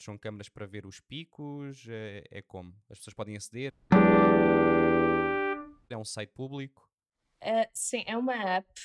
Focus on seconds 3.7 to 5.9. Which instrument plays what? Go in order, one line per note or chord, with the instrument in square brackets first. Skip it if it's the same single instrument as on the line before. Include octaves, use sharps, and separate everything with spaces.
[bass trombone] E2 [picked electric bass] F#3 G#3 [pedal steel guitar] D4 [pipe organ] G4